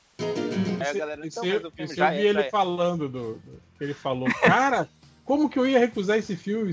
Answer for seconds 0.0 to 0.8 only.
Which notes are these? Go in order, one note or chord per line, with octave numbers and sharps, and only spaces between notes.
E3 B3 G#4 D#5 A#5
A#3 D4 D#4 F4
A2 C3 D#3 F#3 G3 A3
C3 F3 G#3 F#4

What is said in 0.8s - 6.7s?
Esse, galera, esse então, esse já eu vi é, ele já é. falando do, do- Ele falou, cara, como que eu ia recusar esse filme?